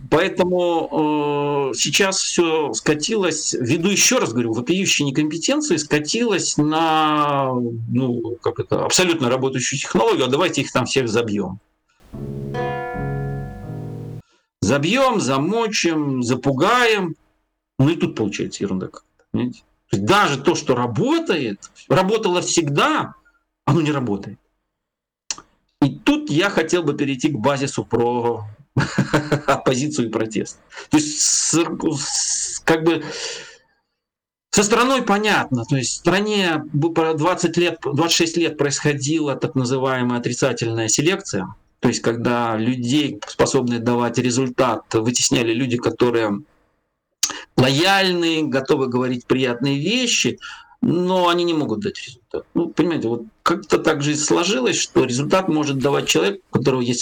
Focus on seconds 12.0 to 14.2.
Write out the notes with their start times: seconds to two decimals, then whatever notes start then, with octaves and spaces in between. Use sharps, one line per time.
12.13 D#1 C#2 B2 A3
12.54 B3 F4
12.94 G1 C#3 F#3 G#3
13.63 G#1 A#2 D#3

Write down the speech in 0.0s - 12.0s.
Поэтому э, сейчас все скатилось, ввиду еще раз говорю, вопиющей некомпетенции, скатилось на ну, как это, абсолютно работающую технологию, а давайте их там всех забьем.